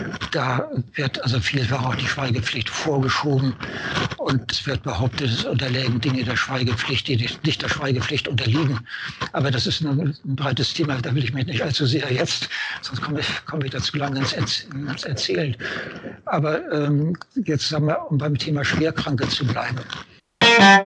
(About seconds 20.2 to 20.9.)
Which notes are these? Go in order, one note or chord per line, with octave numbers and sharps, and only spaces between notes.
A#3
G3